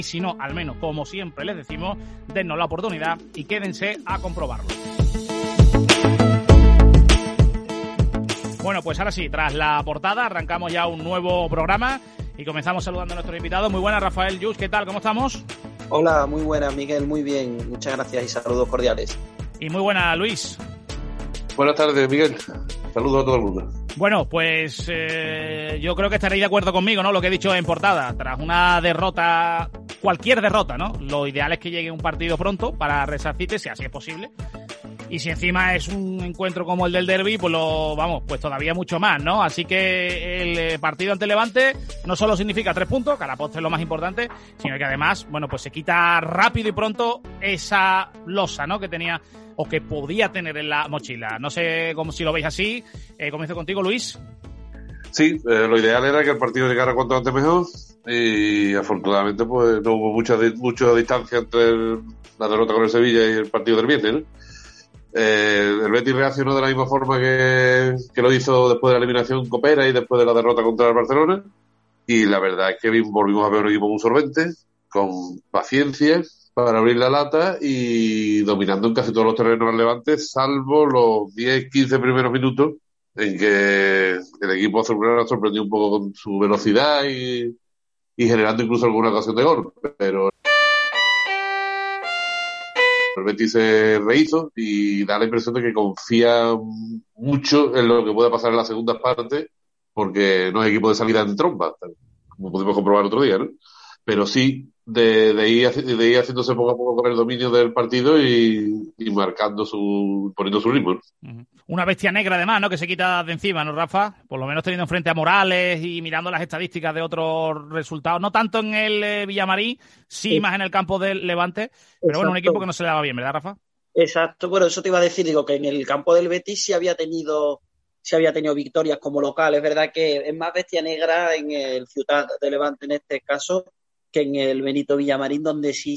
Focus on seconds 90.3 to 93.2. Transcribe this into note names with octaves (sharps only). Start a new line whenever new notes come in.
D5
B5
G4
F5
B4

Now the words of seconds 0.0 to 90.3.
si no, al menos como siempre les decimos, dennos la oportunidad y quédense a comprobarlo. Bueno, pues ahora sí, tras la portada arrancamos ya un nuevo programa y comenzamos saludando a nuestros invitados. Muy buenas, Rafael Yus, ¿qué tal? ¿Cómo estamos? Hola, muy buenas, Miguel, muy bien. Muchas gracias y saludos cordiales. Y muy buena, Luis. Buenas tardes, Miguel. Saludos a todo el mundo. Bueno, pues eh, yo creo que estaréis de acuerdo conmigo, ¿no? Lo que he dicho en portada. Tras una derrota, cualquier derrota, ¿no? Lo ideal es que llegue un partido pronto para resarcirte, si así es posible. Y si encima es un encuentro como el del derby, pues lo, vamos, pues todavía mucho más, ¿no? Así que el eh, partido ante Levante no solo significa tres puntos, que a la postre es lo más importante, sino que además, bueno, pues se quita rápido y pronto esa losa, ¿no? Que tenía o que podía tener en la mochila. No sé cómo si lo veis así. Eh, comienzo contigo, Luis. Sí, eh, lo ideal era que el partido llegara cuanto antes mejor y afortunadamente pues no hubo mucha, mucha distancia entre la derrota con el Sevilla y el partido del viernes. Eh, el Betis reaccionó de la misma forma que, lo hizo después de la eliminación Copera y después de la derrota contra el Barcelona. Y la verdad es que volvimos a ver un equipo muy solvente, con paciencia para abrir la lata y dominando en casi todos los terrenos al Levante, salvo los 10-15 primeros minutos en que el equipo sorprendió un poco con su velocidad y, y generando incluso alguna ocasión de gol. Pero